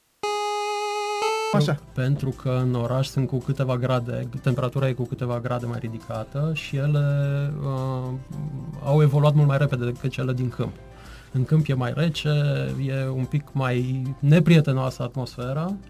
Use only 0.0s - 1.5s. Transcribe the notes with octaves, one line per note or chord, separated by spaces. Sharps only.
G#4
A4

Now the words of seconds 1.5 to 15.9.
așa? Pentru că în oraș sunt cu câteva grade, temperatura e cu câteva grade mai ridicată și ele uh, au evoluat mult mai repede decât cele din câmp. În câmp e mai rece, e un pic mai neprietenoasă atmosfera,